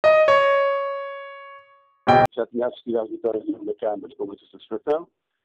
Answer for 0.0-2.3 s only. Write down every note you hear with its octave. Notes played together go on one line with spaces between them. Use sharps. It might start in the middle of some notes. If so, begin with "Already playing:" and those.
D#5
C#5
D1 B1 G5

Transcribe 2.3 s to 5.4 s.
Já tinha assistido às vitórias na Câmara com muita satisfação